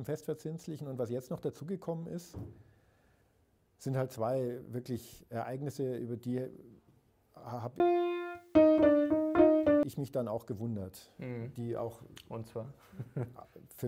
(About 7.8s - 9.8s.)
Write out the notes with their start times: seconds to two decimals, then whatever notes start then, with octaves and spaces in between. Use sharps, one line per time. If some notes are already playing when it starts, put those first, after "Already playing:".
Already playing: F4
8.55 D#4
8.78 D#4
8.83 D4
9.10 D#4
9.35 F4
9.38 D#4
9.67 D4